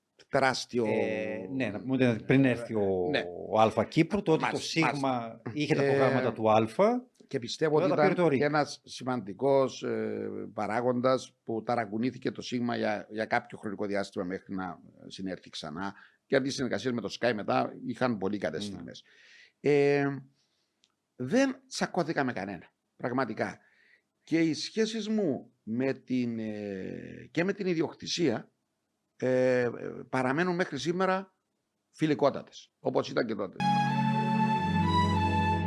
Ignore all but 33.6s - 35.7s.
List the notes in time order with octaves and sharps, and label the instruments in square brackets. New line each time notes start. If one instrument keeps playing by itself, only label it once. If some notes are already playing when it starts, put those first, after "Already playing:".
Already playing: [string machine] C#3 F#3 A3 [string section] G#5
[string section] A5
[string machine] F#2 E3 G#3
[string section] B5
A5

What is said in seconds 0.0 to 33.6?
Τεράστιο... Ε, ναι, να πούμε ότι πριν έρθει ο, Ναι. ο Α Κύπρου, τότε το Μάλιστα, Σίγμα είχε τα Ε, προγράμματα του Α. Και πιστεύω Τώρα ότι τα πήρε ήταν το ΡΙΚ. και ένας σημαντικός ε, παράγοντας που ταρακουνήθηκε το Σίγμα για, για κάποιο χρονικό διάστημα μέχρι να συνέρθει ξανά. Γιατί οι συνεργασίες με το Sky μετά είχαν πολύ καλές Ναι. στιγμές. Ε, δεν τσακώθηκα με κανένα, πραγματικά. Και οι σχέσεις μου με την, ε, και με την ιδιοκτησία ε, ε, παραμένουν μέχρι σήμερα φιλικότατες, όπως ήταν και τότε.